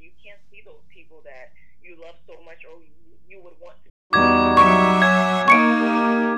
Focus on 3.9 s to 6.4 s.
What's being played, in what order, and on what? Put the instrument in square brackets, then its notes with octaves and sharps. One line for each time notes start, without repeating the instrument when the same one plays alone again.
[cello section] E2 [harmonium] G3 D#4 F#4 [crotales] D6 G#6
[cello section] F#3 E5 [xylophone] C#6
[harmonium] C#5 F#5 G#5 [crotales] G#6
[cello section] A#3 D#4 [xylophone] C#6 C#7 D7
[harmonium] G4 A#4